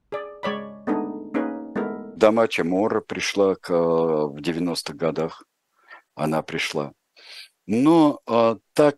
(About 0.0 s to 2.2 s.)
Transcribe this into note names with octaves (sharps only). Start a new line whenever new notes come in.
G#4 D5
G#3 C#5 D5 B5
G#3 A3 B3 D4 D#4 G#4
A#3 C#4 D#4 G#4 B4
G#3 A3 B3 E4 A#4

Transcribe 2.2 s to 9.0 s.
Дамача Мора пришла к, в 90-х годах, она пришла. Но так